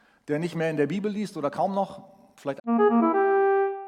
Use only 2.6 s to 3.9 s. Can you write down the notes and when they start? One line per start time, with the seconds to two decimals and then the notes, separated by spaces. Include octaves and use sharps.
2.67 A#3
2.78 G#4
2.90 A#3
3.02 E4
3.13 G4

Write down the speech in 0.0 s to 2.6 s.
der nicht mehr in der Bibel liest oder kaum noch, vielleicht